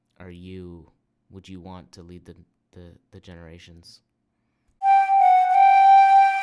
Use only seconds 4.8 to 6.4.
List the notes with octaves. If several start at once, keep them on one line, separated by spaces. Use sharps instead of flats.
G5
F#5
F#5
G5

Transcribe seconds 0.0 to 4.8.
are you? Would you want to lead the, the, the generations